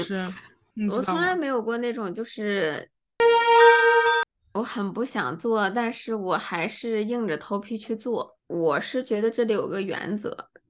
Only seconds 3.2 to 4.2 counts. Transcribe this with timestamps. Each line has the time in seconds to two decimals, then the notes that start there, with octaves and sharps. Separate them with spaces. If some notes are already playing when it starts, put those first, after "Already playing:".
Already playing: A#4
3.55 A#5 D#6 G6
4.06 A#5 D#6 G6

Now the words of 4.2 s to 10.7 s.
我很不想做，但是我还是硬着头皮去做。我是觉得这里有个原则。